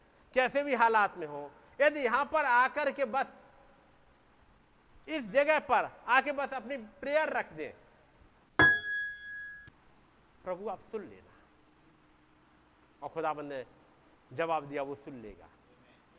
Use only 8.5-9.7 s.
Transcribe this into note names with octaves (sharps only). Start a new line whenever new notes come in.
G#6